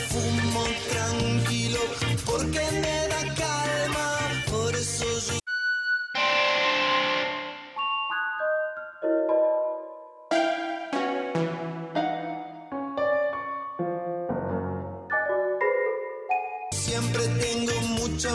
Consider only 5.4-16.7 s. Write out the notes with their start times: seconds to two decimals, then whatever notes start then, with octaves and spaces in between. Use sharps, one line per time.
5.47 F#6
6.15 C4 D4 C6
7.76 A5 C#6 F7
8.10 A5 C6 D#6 F#6 G#6
8.39 D#5 G6
8.77 F6
9.02 E4 F#4 A#4 C#5 D#5
9.29 B4 D5 D#5 A5 B5 C6
10.31 E4 F5 G5
10.93 B3 C#4 F#4
11.35 E3
11.95 D#4 F5 F#5
12.72 C#4
12.97 D5
13.33 C#6
13.79 F3
14.29 F#1
14.49 F#2
15.10 D#5 G#5 D6 F#6 A6
15.26 F#4 D5
15.61 G#4 B4 C5 B5 A#6 C7
15.86 A4
16.29 F#5 G#5 D#7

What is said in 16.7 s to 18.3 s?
siempre tengo mucha